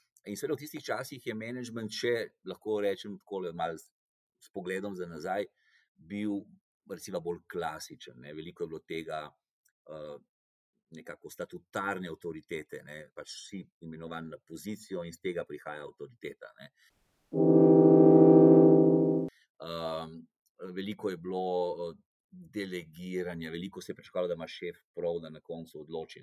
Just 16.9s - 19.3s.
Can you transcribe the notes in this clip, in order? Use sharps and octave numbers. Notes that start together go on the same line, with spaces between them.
D3 E3 C4 D#4 G4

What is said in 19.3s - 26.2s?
Um, veliko je bilo uh, delegiranja, veliko se je pričakovalo, da ima šef prav, da na koncu odloči.